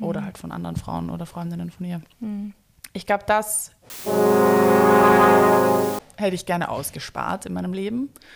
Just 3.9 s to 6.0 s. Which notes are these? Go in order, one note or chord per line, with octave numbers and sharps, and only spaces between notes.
G#2 C3 F#3 G#3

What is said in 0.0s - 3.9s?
Oder halt von anderen Frauen oder Freundinnen von ihr. Mhm. Ich glaube, das